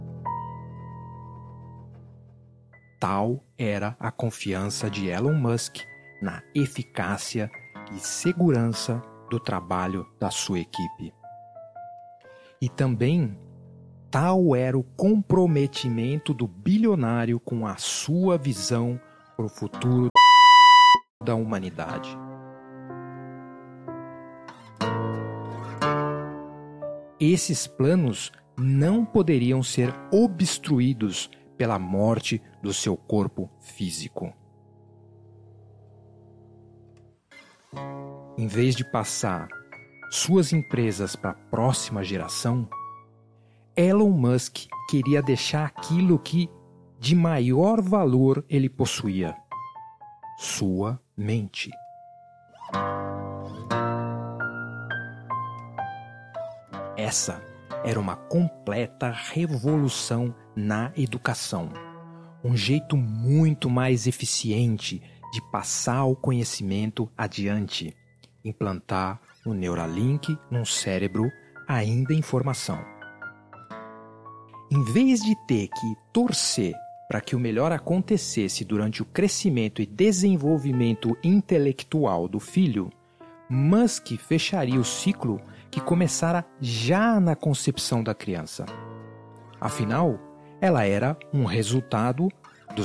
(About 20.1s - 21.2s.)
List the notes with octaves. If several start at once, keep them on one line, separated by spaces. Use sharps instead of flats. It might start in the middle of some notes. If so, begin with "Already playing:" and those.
B5